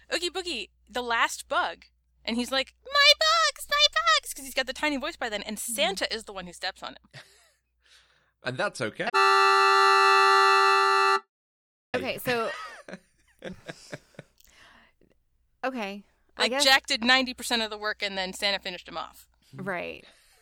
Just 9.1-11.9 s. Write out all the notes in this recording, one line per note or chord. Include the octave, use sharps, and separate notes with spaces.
G4 A5 E6 F6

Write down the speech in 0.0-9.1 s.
Oogie Boogie, the last bug, and he's like, "My bugs, my bugs," because he's got the tiny voice by then, and Mm-hmm. Santa is the one who steps on him. And that's okay.